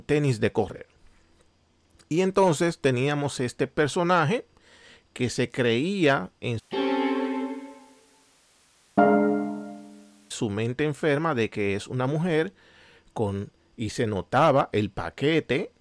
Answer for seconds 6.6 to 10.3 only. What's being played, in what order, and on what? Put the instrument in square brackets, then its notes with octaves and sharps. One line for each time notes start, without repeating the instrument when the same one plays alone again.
[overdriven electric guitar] C4 [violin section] C#4 [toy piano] D#4 G4 [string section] A4 C5
[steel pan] G#3 D4 F5 A#5